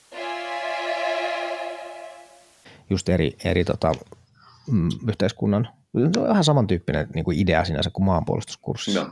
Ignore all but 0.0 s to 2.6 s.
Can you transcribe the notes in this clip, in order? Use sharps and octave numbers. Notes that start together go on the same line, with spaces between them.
F4 C#5 D5 E5 G#5